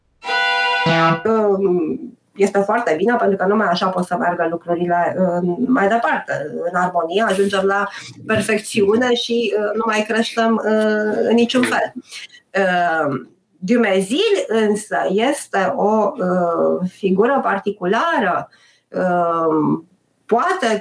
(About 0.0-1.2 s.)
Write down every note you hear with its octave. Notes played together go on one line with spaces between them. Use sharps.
B4 F5 G5
E3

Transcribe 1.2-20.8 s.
um, este foarte bine pentru că numai așa pot să meargă lucrurile mai departe. În armonie ajungem la perfecțiune și nu mai creștem în niciun fel. Dumezil însă este o uh, figură particulară. Uh, poate